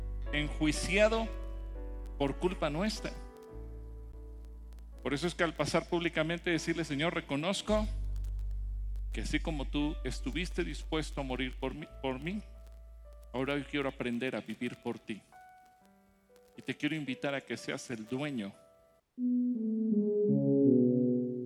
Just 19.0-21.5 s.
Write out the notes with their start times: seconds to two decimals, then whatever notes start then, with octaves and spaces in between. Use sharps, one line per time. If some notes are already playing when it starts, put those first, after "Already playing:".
19.18 B3
19.55 A3
19.92 G#3
20.29 C#3
20.65 B2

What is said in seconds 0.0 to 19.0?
enjuiciado por culpa nuestra. Por eso es que al pasar públicamente decirle, Señor, reconozco que así como tú estuviste dispuesto a morir por mí, ahora yo quiero aprender a vivir por ti. Y te quiero invitar a que seas el dueño,